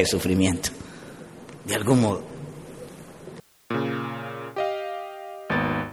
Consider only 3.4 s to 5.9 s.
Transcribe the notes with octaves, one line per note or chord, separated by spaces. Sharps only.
A#2 C#3
G4 D#5 F5
G#1 D#2 B3 A6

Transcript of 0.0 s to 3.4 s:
sufrimiento, de algún modo.